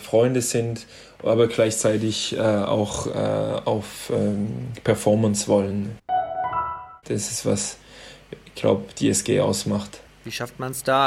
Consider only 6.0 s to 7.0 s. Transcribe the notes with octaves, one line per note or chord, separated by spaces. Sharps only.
F#5
E5
F#5
B5
E6